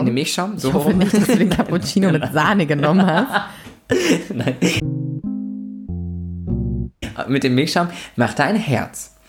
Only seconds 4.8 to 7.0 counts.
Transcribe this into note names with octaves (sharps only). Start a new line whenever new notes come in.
C3 D#3
G#3 C4
F2
C2 A#2 F#3